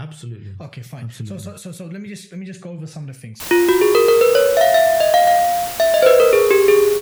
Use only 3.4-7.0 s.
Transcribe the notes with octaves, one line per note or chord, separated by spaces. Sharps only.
F4
F#4
G#4
A#4
A#4
B4
C#5
E5
F5
E5
D#5
F5
F5
E5
D#5
C5
B4
A#4
G#4
G4
G#4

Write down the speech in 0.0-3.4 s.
absolutely Okay, fine. So, so, so, so let me just let me just go over some of the things.